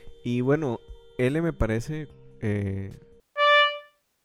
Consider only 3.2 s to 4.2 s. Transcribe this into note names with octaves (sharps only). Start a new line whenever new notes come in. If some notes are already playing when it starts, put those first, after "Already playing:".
D5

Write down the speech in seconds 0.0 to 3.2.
Y bueno, L me parece eh,